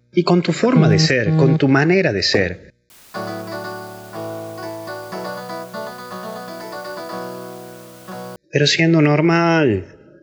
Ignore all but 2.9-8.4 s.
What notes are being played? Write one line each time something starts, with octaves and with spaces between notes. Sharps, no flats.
A2 F#3 D4 F#4
B3 E4
E4
D4 F#4
D4 F#4
A2 E3
F#4
E4 A4
D4 F#4
B2 F#3 E4 A4
D4 F#4
B3
B3 E4
A3 D4
B3
B3
B2 F#3 B3
A3
B3
B3 E4
E4 A4
D4 F#4
D4 F#4
B3 E4
B2 F#3 B3 E4
B2 F#3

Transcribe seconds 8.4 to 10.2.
pero siendo normal.